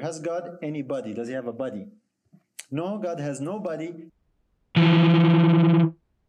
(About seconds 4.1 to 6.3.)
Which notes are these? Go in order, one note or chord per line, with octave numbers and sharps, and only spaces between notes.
E3 F3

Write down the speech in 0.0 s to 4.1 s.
Has God any body? Does he have a body? No, God has no body.